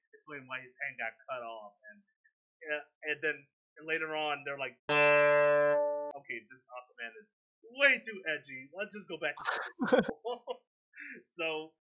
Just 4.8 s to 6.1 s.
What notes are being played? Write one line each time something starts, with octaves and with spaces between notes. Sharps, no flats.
D3